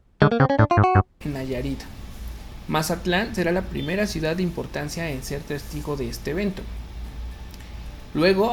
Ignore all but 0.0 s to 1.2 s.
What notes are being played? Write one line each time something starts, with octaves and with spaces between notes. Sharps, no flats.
D3 G#3
A#3
C#3 C4
C#4
A2 D4
F4
G#2
F#4
G2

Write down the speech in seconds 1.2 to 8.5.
en Nayarit. Mazatlán será la primera ciudad de importancia en ser testigo de este evento. Luego